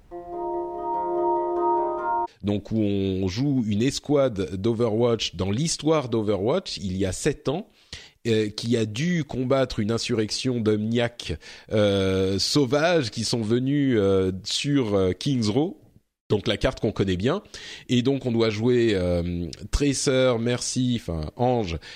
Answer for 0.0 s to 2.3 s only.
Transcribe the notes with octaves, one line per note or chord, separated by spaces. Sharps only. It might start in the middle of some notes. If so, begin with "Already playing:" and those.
F3
G#3 D#4
F3
G#3 D#4
F3
G#3 D#4
F3
G#3 D#4
G3
A#3 F4 A#4